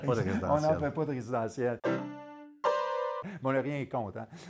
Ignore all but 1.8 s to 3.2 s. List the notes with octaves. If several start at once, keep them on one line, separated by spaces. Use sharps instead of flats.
C3 E3 G3 C5 D5
D4
B4 C5 D5 A#5 C6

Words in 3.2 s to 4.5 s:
Mais on n'a rien contre. hein.